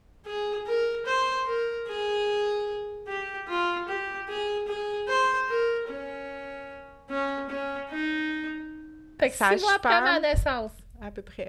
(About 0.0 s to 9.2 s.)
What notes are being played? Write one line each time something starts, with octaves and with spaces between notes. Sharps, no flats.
G#4
A#4
C5
A#4
G#4
G4
F4
G4
G#4
G#4
C5
A#4
C#4
C#4
C#4
D#4